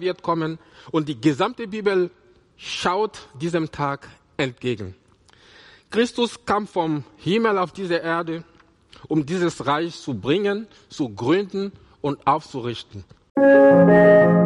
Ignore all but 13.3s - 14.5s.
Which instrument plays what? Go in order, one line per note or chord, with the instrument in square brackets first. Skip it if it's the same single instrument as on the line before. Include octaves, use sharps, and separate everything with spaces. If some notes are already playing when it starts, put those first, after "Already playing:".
[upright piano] C#4 [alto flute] C#5
[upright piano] G#4
F3
[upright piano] G#4 [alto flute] D#5
[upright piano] G#4
F3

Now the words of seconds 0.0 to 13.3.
wird kommen und die gesamte Bibel schaut diesem Tag entgegen. Christus kam vom Himmel auf diese Erde, um dieses Reich zu bringen, zu gründen und aufzurichten.